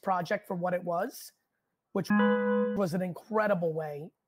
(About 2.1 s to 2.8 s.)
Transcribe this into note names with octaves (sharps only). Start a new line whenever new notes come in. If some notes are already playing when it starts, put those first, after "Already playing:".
Already playing: G#3
B4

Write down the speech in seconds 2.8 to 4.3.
was an incredible way